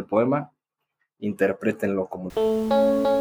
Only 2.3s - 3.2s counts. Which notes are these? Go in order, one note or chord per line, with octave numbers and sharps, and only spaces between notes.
A3
C#4
C#4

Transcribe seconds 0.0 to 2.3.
poema, interpretenlo como